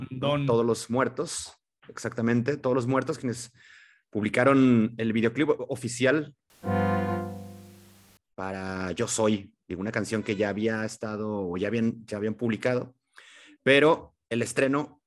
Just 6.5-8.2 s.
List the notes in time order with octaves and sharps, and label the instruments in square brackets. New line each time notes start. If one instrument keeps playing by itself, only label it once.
[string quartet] G2 F3 B3 F4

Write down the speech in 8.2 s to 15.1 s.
para Yo Soy, una canción que ya había estado o ya habían, ya habían publicado, pero el estreno